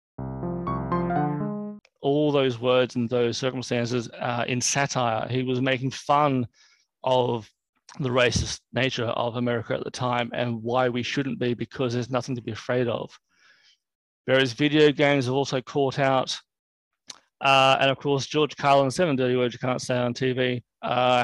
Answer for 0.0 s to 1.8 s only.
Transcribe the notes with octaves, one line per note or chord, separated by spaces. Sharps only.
C2
F3
C2 C#6
F3 C6
F5
D3 F#5
G#3